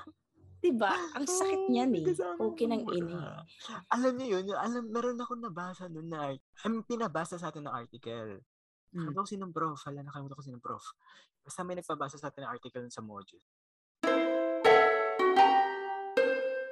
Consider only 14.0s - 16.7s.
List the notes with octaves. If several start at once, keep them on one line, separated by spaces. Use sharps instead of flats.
E4 C5
A4 C#5 E5 F#5
F#4
G4 A#5
C5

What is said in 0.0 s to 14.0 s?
diba? Ang sakit niyan eh. Okay ng na. Alam niyo yun, yung- alam, meron ako nabasa nun na, I mean, pinabasa sa atin ng article. Hmm. Nakalimutan ko sinong prof, wala nakalimutan ko sinong prof. Basta may nagpabasa sa atin ng article sa module.